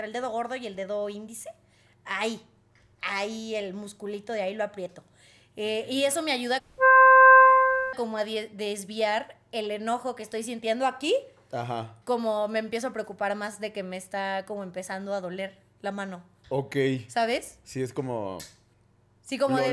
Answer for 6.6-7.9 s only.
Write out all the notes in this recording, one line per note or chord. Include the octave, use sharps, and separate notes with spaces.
C5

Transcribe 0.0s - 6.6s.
el dedo gordo y el dedo índice. Ahí, ahí el musculito de ahí lo aprieto. Eh, y eso me ayuda